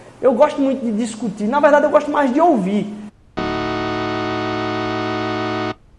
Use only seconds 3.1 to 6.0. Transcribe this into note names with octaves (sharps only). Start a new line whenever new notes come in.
D1 A2 D#4 F#4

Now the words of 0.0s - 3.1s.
Eu gosto muito de discutir. Na verdade, eu gosto mais de ouvir.